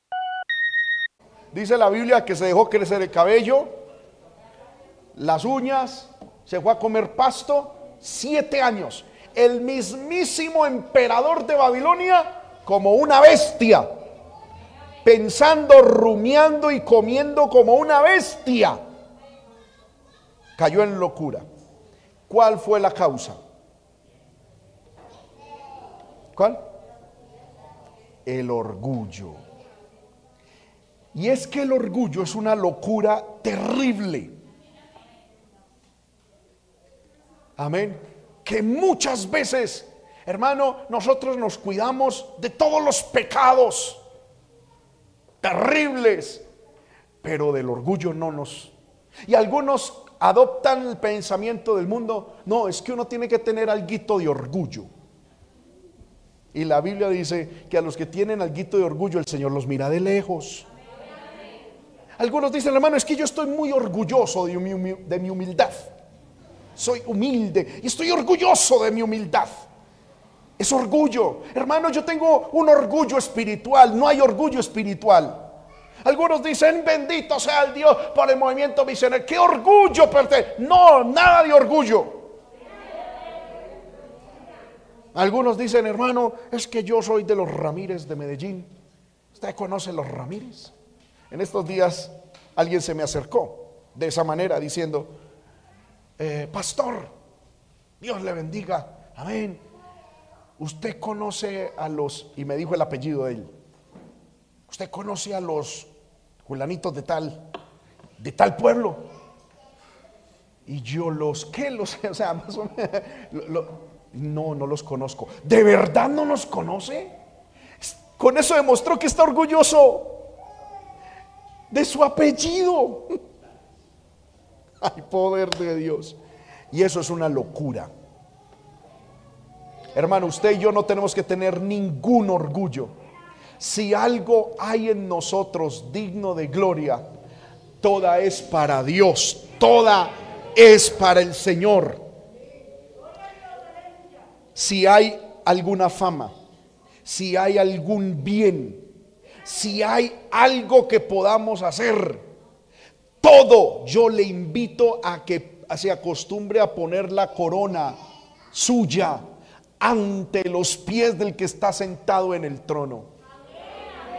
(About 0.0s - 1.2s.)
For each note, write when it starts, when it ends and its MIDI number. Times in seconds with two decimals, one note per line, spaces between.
0.12 0.42 78
0.49 1.06 94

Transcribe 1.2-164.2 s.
Dice la Biblia que se dejó crecer el cabello, las uñas, se fue a comer pasto siete años el mismísimo emperador de Babilonia como una bestia, pensando, rumiando y comiendo como una bestia. Cayó en locura. ¿Cuál fue la causa? ¿Cuál? El orgullo. Y es que el orgullo es una locura terrible. Amén que muchas veces, hermano, nosotros nos cuidamos de todos los pecados terribles, pero del orgullo no nos... Y algunos adoptan el pensamiento del mundo, no, es que uno tiene que tener algo de orgullo. Y la Biblia dice que a los que tienen algo de orgullo el Señor los mira de lejos. Algunos dicen, hermano, es que yo estoy muy orgulloso de mi, humildad soy humilde y estoy orgulloso de mi humildad. Es orgullo. Hermano, yo tengo un orgullo espiritual, no hay orgullo espiritual. Algunos dicen, bendito sea el Dios por el movimiento misionero. ¿Qué orgullo No, nada de orgullo. Algunos dicen, hermano, es que yo soy de los Ramírez de Medellín. ¿Usted conoce los Ramírez? En estos días alguien se me acercó de esa manera diciendo, eh, pastor, Dios le bendiga, amén. Usted conoce a los, y me dijo el apellido de él, usted conoce a los fulanitos de tal, de tal pueblo. Y yo los, ¿qué los? O sea, más o menos, no, no los conozco. ¿De verdad no los conoce? Con eso demostró que está orgulloso de su apellido. Ay, poder de Dios. Y eso es una locura. Hermano, usted y yo no tenemos que tener ningún orgullo. Si algo hay en nosotros digno de gloria, toda es para Dios, toda es para el Señor. Si hay alguna fama, si hay algún bien, si hay algo que podamos hacer, todo yo le invito a que se acostumbre a poner la corona suya ante los pies del que está sentado en el trono.